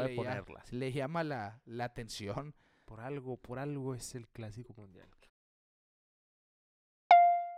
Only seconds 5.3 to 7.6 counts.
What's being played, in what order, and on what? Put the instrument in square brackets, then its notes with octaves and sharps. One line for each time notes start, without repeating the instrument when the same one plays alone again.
[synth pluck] F5